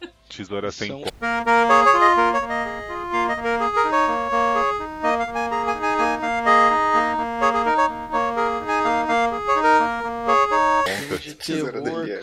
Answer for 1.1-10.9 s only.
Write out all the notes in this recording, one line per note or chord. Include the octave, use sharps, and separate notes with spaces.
A#3 A#4
A#3 A#4
G#4 C#5
C#5
F4
D#5
A#3 A#4
C#5
A#3
D#5
G#4
F4
A#3 F5
D#5
A#3
A#4
G#4
A#4
D#4
C#5
A#3
A#3
G#4
D#4
A#3 D#5
F5
A#3
G#5
G#4 A#5
G#5
D#4
G#5
A#3 G#5
A#3 F5
G#4 D#5
D#4
A#3
A#3
G#4 C#5
G#4
D#4 A#4
C#5
A#3
A#3 C#5
G#4 A#4
D#4
G#5
A#3 F5
A#3 F5
G#4
C#5
D#4
A#4
A#3
A#3
G#4 C#5
D#4 C#5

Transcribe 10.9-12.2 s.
filme de Tesoura terror, dele, é.